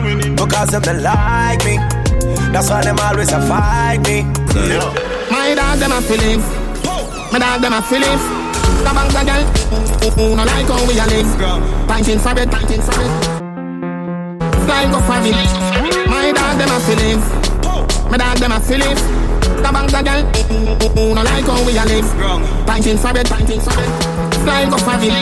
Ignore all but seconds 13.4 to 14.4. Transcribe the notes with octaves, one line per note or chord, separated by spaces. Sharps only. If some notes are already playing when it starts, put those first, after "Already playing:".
Already playing: F3 C5
C4
F3
F3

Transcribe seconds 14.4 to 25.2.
Flying go for it. My dog them a feelings. My dog them a feelings. The bank a girl, who no like how we a live. Pinting for it, pinting for it. Flying go for it.